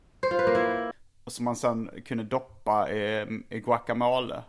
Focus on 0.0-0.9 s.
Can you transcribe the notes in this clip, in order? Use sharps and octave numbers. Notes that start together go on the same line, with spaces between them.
C5
F4
B4
A#3
E4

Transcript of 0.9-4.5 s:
Och som man sen kunde doppa i, i guacamole.